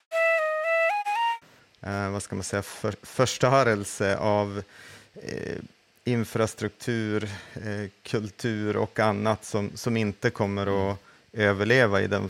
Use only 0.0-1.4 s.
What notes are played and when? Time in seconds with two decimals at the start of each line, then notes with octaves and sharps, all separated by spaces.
0.13 E5
0.39 D#5
0.64 E5
0.90 G#5
1.05 G#5
1.16 A#5